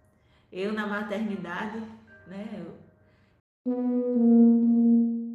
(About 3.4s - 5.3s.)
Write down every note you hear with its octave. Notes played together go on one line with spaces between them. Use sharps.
B3
A#3
A#3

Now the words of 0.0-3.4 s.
Eu na maternidade, né, eu